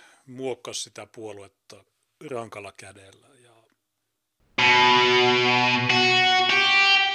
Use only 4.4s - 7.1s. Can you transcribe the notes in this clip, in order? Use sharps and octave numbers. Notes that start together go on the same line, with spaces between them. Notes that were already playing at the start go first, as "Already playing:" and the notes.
B2
F#4
G4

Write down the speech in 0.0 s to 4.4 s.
muokkasi sitä puoluetta rankalla kädellä ja